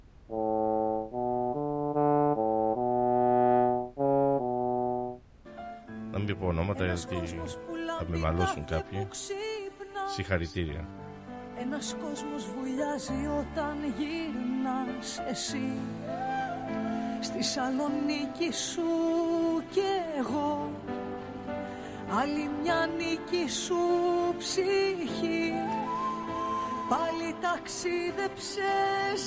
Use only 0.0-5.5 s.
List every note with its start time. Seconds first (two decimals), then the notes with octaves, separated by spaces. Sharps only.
0.31 A2
1.13 B2
1.54 D3
1.94 D3
2.35 A2
2.76 B2
3.98 C#3
4.39 B2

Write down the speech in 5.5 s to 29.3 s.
Να μην πω ονόματα γιατί θα με μαλώσουν κάποιοι. συγχαρητήρια. Ένας κόσμος βουλιάζει όταν γυρνάς εσύ. Στη Σαλονίκη σου και εγώ. Άλλη μια νίκη σου ψυχή Πάλι ταξίδεψες